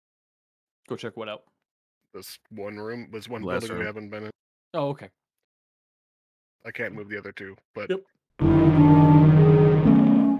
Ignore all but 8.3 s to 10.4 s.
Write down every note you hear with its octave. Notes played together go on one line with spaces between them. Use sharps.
F#1 F#2 D3 D#3 E4
D4
G#4
F#3 A3 B3 C#4